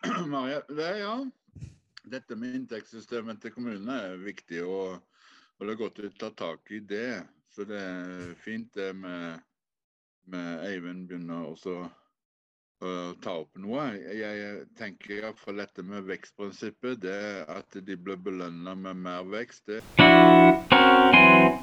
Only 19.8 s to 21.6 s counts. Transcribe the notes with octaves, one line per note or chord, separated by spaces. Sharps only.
F3 D4 E4 F#4
C4 C#4 F#4 A#4
E3 F#3 C4 G#5 C6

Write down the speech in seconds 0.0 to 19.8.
Maria. Det, ja dette med inntektssystemet til kommunene er viktig, og, og det er godt å ta tak i det. Så det er fint det med, med Eivind begynner også å ta opp noe. Jeg tenker iallfall dette med vekstprinsippet, det at de blir belønna med mer vekst, det